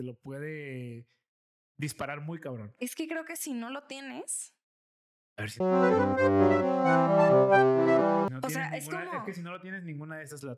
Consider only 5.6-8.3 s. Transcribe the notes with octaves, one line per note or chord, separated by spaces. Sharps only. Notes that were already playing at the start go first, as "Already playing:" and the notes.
Already playing: F#3
C4
B4
A4
G2 B4
G2 C5
F#3
E5
C4
E3 F#5
G3
A5
C3
C3 G5
E3
E5
G3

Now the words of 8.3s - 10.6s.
no O tienes sea, es ninguna, es, como- que si no lo tienes, ninguna de esas la